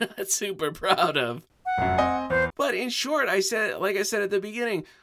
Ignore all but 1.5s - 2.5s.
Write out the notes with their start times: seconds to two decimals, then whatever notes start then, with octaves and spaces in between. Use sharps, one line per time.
1.66 F#5
1.78 F1 F#2
1.98 C4 D#5 G#5
2.30 E2 C5